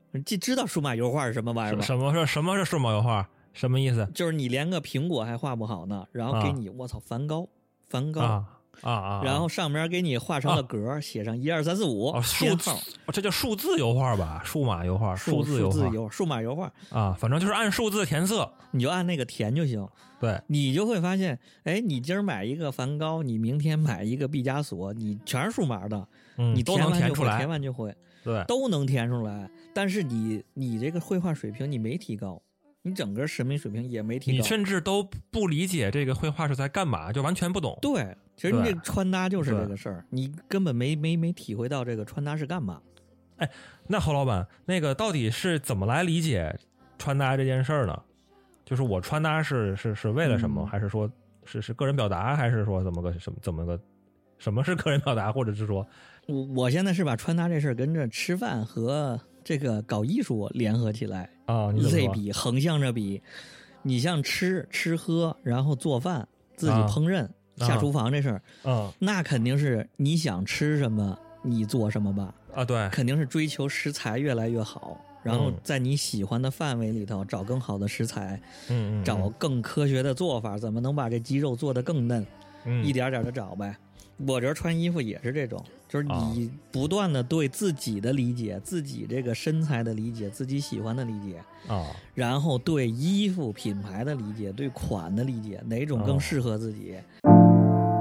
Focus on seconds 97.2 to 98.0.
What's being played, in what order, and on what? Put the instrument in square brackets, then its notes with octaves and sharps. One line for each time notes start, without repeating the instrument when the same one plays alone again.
[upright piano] A2 F3 D4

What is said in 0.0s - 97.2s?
知知道数码油画是什么玩意儿吗？什么是什么是数码油画？什么意思？就是你连个苹果还画不好呢，然后给你、我操梵高，梵高，啊啊啊！然后上面给你画成了格儿，写上一二三四五哦，数字，哦这叫数字油画吧？数码油画，数字油画数字油数码油画，啊，反正就是按数字填色。你就按那个填就行。对，你就会发现，哎，你今儿买一个梵高，你明天买一个毕加索，你全是数码的，嗯，你都能填出来填。完就会，对，都能填出来。但是你你这个绘画水平你没提高，你整个审美水平也没提高你。甚至都不理解这个绘画是在干嘛，就完全不懂。对，其实你这穿搭就是这个事儿，你根本没没没体会到这个穿搭是干嘛。哎那侯老板，那个到底是怎么来理解穿搭这件事儿呢？就是我穿搭是是是为了什么，嗯还是说是是个人表达，还是说怎么个什么怎么个什么是个人表达，或者是说我我现在是把穿搭这事儿跟着吃饭和这个搞艺术联合起来，啊？类比横向着比。你像吃吃喝，然后做饭，自己啊烹饪、下啊厨房这事儿，啊那肯定是你想吃什么你做什么吧，啊，对，肯定是追求食材越来越好，然后嗯在你喜欢的范围里头找更好的食材，嗯嗯，找更科学的做法，怎么能把这鸡肉做得更嫩？嗯一点点的找呗。我觉得穿衣服也是这种，就是你不断的对自己的理解、自己这个身材的理解、自己喜欢的理解，啊，然后对衣服品牌的理解、对款的理解，哪种更适合自己？